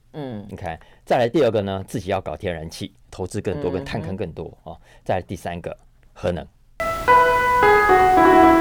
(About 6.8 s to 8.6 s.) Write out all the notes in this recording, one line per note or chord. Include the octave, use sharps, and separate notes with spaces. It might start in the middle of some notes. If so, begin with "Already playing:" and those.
Already playing: E5
B4
G#4
F#4
E4
F#4
E4
E4